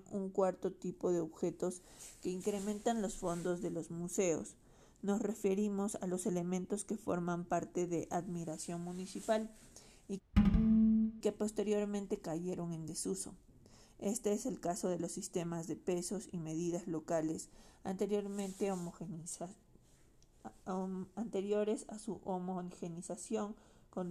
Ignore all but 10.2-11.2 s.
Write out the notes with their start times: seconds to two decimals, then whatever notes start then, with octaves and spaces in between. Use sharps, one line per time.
10.36 G#3
10.45 G3
10.54 A3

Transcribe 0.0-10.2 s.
un cuarto tipo de objetos que incrementan los fondos de los museos. Nos referimos a los elementos que forman parte de admiración municipal y